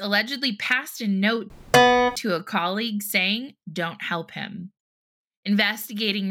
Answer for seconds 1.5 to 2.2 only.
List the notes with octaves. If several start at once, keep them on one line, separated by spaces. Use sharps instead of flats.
B3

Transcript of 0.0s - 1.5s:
allegedly passed a note